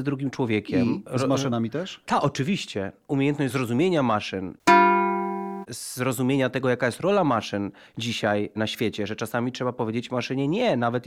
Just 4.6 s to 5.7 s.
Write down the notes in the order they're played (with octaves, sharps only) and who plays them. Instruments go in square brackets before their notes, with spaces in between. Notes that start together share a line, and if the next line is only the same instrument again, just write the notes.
[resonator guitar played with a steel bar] G3 F4